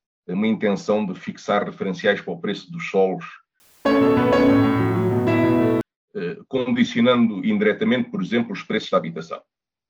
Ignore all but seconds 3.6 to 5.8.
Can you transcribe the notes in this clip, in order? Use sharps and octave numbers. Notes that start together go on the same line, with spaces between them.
A3 C#4 C#5
B2 A4
B2 B3 B4
A3 C#4 C#5
A2
A2
F#3
F#3
B2
B2 E4 E5
B2
A3